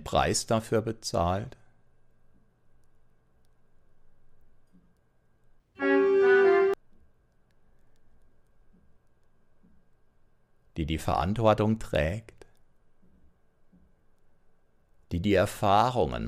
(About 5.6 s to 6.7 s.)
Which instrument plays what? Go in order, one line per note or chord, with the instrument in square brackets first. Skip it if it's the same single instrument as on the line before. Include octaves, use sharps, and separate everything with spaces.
[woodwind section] C#4 [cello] G4
[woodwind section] B3
F4